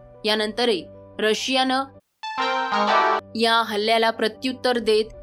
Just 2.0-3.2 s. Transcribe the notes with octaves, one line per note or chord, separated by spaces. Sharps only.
A5
C4 A#4 G5
G#3 A#4 C#6
E4 F#4 G4 A4 D5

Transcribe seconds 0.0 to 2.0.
यानंतरही रशियानं